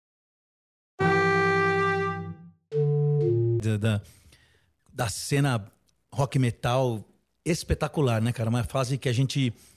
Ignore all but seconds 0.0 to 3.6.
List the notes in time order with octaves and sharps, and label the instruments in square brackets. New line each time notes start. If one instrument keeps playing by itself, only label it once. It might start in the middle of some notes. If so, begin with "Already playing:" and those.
[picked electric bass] G2 E3 F3 [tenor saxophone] G4
[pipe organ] D3
A#2